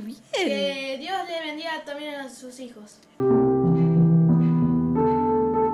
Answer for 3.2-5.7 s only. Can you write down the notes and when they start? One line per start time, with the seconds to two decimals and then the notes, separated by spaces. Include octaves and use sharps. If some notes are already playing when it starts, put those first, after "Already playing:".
Already playing: C3 G4
3.30 C2
3.63 E3
3.96 E3
4.29 B3
4.62 E2
4.95 D3 A4
5.28 A3
5.54 A4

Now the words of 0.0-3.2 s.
bien. Que Dios le bendiga también a sus hijos.